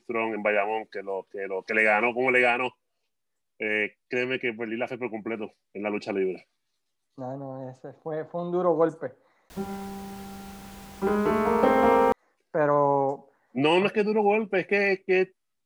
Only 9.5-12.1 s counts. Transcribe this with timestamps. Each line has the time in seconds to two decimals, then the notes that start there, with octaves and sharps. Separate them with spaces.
9.56 G3
11.02 G3
11.07 G#3
11.25 A3
11.45 A#3
11.63 C4
11.82 A#3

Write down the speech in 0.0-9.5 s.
Strong en Bayamón que lo que lo que le ganó como le ganó eh, créeme que perdí la fe por completo en la lucha libre. No, no, ese fue, fue un duro golpe.